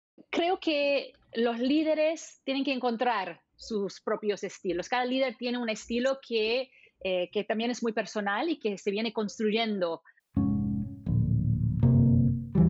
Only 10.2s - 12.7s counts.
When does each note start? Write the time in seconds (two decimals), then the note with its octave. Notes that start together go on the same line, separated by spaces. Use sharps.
10.37 F1 G#2 C#4
11.06 D1 A#1
11.83 G1 F#2 C3 A#3
12.55 D#2 E3 F#3 G3